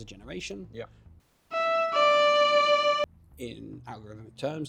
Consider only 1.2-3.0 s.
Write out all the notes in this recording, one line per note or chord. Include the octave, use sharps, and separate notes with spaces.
E5
D5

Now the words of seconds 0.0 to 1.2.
a generation. yeah.